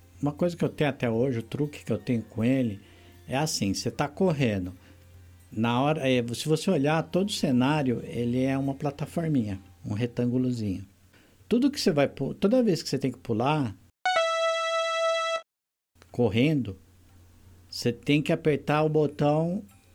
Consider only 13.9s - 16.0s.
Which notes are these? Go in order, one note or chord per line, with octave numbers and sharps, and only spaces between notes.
F#5
E5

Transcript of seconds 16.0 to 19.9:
correndo, você tem que apertar o botão